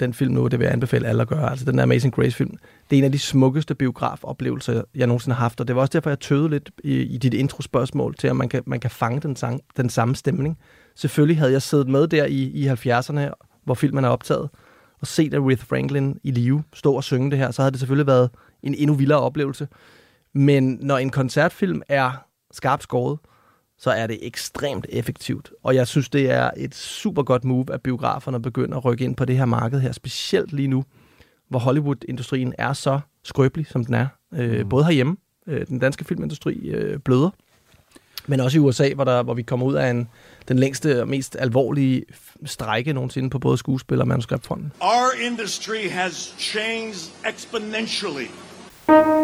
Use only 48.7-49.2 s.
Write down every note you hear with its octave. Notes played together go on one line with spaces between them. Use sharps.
D#4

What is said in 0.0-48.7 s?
den film nu, det vil jeg anbefale alle at gøre. Altså, den der Amazing Grace-film, det er en af de smukkeste biografoplevelser, jeg nogensinde har haft, og det var også derfor, jeg tøvede lidt i, i dit introspørgsmål til, at man kan, man kan fange den, sang, den samme stemning. Selvfølgelig havde jeg siddet med der i, i 70'erne, hvor filmen er optaget, og set Aretha Franklin i live stå og synge det her, så havde det selvfølgelig været en endnu vildere oplevelse. Men når en koncertfilm er skarpt skåret, så er det ekstremt effektivt. Og jeg synes, det er et super godt move, at biograferne begynder at rykke ind på det her marked her, specielt lige nu, hvor Hollywood-industrien er så skrøbelig, som den er. Øh, Både herhjemme, øh, den danske filmindustri øh, bløder, Men også i USA, hvor, der, hvor vi kommer ud af en, den længste og mest alvorlige strejke nogensinde på både skuespil- og manuskriptfronten. Our industry has changed exponentially.